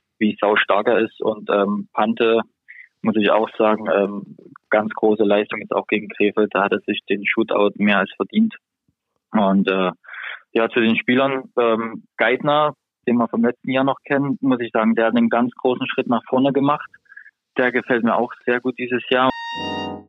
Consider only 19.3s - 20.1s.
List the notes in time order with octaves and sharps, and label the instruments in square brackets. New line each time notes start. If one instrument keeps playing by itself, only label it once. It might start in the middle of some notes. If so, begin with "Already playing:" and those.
Already playing: [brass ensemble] A#5
F#2 D#3 G#3 B3 D4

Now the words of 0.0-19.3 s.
wie sau stark er ist. Und ähm, Pante muss ich auch sagen, ähm, ganz große Leistung jetzt auch gegen Krefeld. Da hat er sich den Shootout mehr als verdient. Und äh, ja, zu den Spielern, ähm, Geithner, den wir vom letzten Jahr noch kennen, muss ich sagen, der hat einen ganz großen Schritt nach vorne gemacht. Der gefällt mir auch sehr gut dieses Jahr.